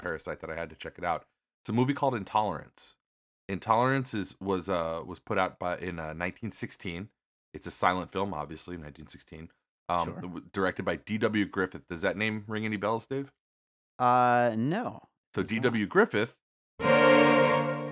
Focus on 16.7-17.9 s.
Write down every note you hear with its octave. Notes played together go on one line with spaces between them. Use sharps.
D3 A#3 A#4 C5 C#5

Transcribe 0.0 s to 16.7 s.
parasite that i had to check it out it's a movie called intolerance Intolerance is was uh was put out by in uh, 1916. It's a silent film, obviously, 1916. Um, Sure. directed by D.W. Griffith. Does that name ring any bells, Dave? Uh, no. So Does. D.W. Griffith,